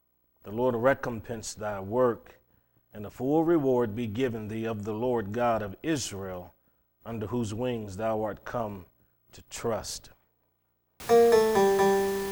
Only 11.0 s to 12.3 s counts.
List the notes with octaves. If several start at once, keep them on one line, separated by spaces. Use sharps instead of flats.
A#3
A3
G3
G3